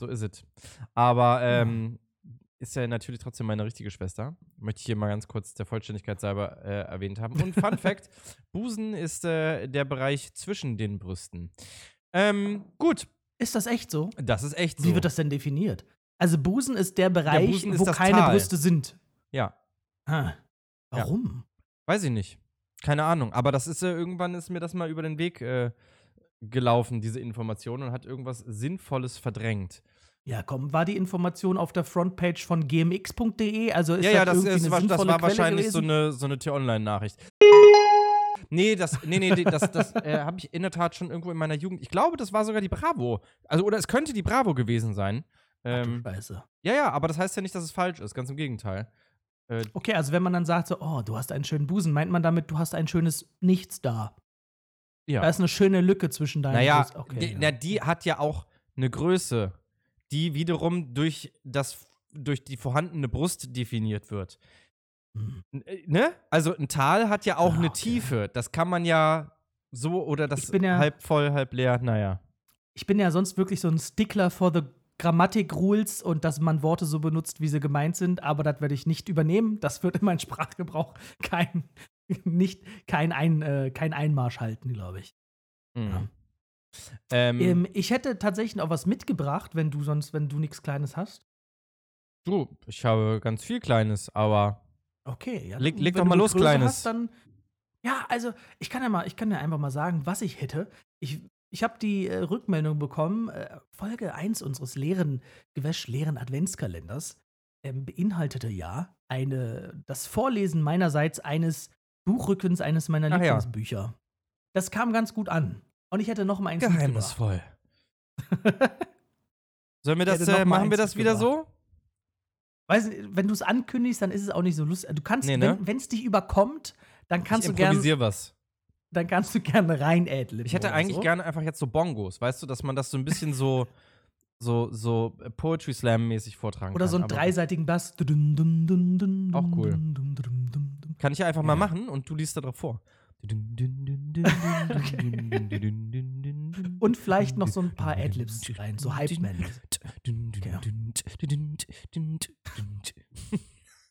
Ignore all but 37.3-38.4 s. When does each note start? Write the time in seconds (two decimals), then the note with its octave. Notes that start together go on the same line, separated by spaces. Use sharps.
37.41 G#4
37.52 B5
37.63 G#4
37.74 G#5